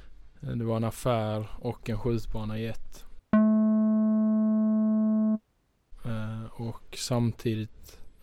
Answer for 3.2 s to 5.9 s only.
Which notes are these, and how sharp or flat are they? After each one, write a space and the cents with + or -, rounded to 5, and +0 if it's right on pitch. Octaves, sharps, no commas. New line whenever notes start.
A3 -25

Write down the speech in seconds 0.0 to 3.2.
Eh, det var en affär och en skjutbana i ett.